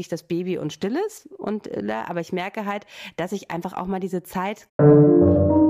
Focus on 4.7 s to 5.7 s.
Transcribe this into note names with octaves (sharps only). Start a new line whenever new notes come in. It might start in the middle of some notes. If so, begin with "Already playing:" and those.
D3
D3
F3
G2
G2
D#4